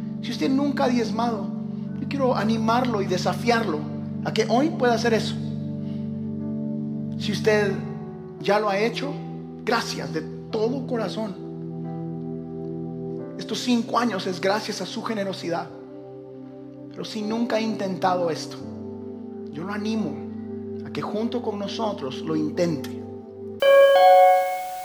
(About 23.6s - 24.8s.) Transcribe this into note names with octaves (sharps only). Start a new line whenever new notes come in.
C#5
F#5